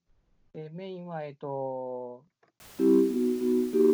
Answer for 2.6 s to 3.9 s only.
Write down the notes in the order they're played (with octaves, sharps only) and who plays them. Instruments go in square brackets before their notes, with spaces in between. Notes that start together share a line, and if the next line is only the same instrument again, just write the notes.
[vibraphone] G3 C4 E4 G4
B3 D#4 F#4
B3 D#4 F#4
A#3 D#4 F#4 G4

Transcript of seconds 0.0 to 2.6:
でメインは、えーと、